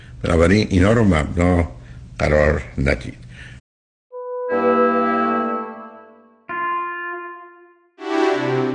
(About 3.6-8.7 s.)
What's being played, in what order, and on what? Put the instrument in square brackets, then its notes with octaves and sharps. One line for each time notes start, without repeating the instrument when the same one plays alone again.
[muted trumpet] B4
[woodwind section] G2 A#3 E4
[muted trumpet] A3
[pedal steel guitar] F4
[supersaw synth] D4 E4 F#4 G4
C3